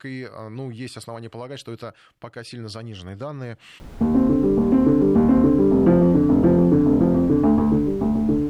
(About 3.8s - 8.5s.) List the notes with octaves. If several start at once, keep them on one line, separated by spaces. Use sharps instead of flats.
D#2
C4
D3
G3
D#2
C4
D3
G3
D#2
C4
D3
G3
F1
F3
F2
D3
F1
F3
F2
D3
F1
F3
F2
D3
D2
D2
D3
G3
D2
D2
D3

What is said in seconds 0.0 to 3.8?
И а, ну, есть основания полагать, что это пока сильно заниженные данные.